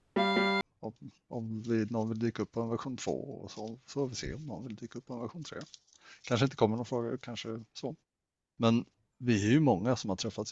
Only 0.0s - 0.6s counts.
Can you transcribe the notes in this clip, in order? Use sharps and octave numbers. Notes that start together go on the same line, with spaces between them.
G3 F5
G3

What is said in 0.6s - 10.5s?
om, om vi, någon vill dyka upp på en version 2 och så får vi se om någon vill dyka upp på en version 3. Kanske inte kommer några frågor, kanske så. Men vi är ju många som har träffats